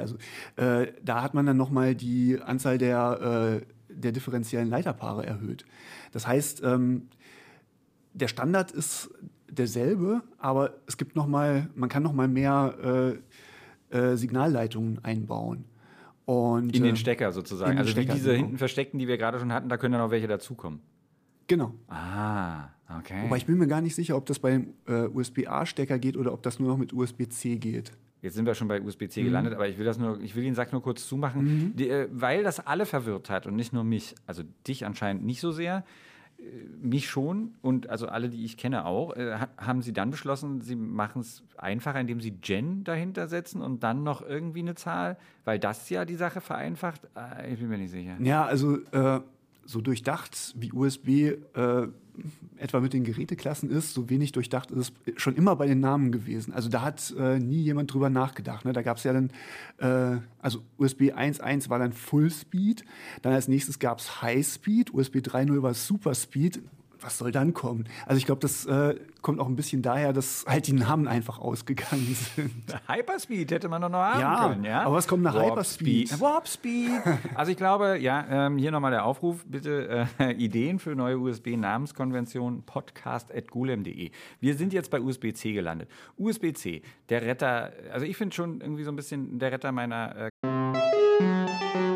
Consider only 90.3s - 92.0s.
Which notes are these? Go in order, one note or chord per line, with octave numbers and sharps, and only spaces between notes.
C3
E5
G#4
F#3
A5
G4
F#3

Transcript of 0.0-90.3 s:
Also äh, da hat man dann nochmal die Anzahl der, äh, der differenziellen Leiterpaare erhöht. Das heißt, ähm, der Standard ist derselbe, aber es gibt noch mal, man kann noch mal mehr äh, Signalleitungen einbauen. Und, in den äh, Stecker sozusagen. also Stecker, wie diese genau. hinten versteckten, die wir gerade schon hatten, da können dann noch welche dazukommen. Genau. Ah, okay. Wobei ich bin mir gar nicht sicher, ob das beim äh, USB-A-Stecker geht oder ob das nur noch mit USB-C geht. Jetzt sind wir schon bei USB-C mhm. gelandet, aber ich will das nur, ich will den Sack nur kurz zumachen, mhm. die, äh, weil das alle verwirrt hat und nicht nur mich, also dich anscheinend nicht so sehr, mich schon und also alle, die ich kenne auch, äh, haben sie dann beschlossen, sie machen es einfacher, indem sie Gen dahinter setzen und dann noch irgendwie eine Zahl, weil das ja die Sache vereinfacht. Äh, ich bin mir nicht sicher. Ja, also äh, so durchdacht wie USB äh, etwa mit den Geräteklassen ist, so wenig durchdacht ist es schon immer bei den Namen gewesen. Also da hat äh, nie jemand drüber nachgedacht. Ne? Da gab es ja dann, äh, also USB 1.1 war dann Full Speed, dann als nächstes gab es High Speed, USB 3.0 war Super Speed was soll dann kommen? Also ich glaube, das äh, kommt auch ein bisschen daher, dass halt die Namen einfach ausgegangen sind. Hyperspeed hätte man doch noch haben ja, können, ja? Aber was kommt nach Warp Hyperspeed? Speed. Warp Speed. also ich glaube, ja, ähm, hier nochmal der Aufruf, bitte äh, Ideen für neue USB-Namenskonventionen, podcast.gulem.de. Wir sind jetzt bei USB-C gelandet. USB-C, der Retter, also ich finde schon irgendwie so ein bisschen der Retter meiner äh,